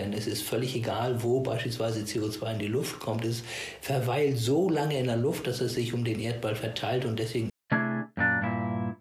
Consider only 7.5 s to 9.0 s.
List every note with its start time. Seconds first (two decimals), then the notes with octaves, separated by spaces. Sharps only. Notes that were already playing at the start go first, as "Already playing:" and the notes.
7.72 C3 A3 D4 E4 G#4
8.17 F#2 A#2 D4
8.41 G2 A#2 E4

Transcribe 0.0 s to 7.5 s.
Denn es ist völlig egal, wo beispielsweise CO2 in die Luft kommt. Es verweilt so lange in der Luft, dass es sich um den Erdball verteilt und deswegen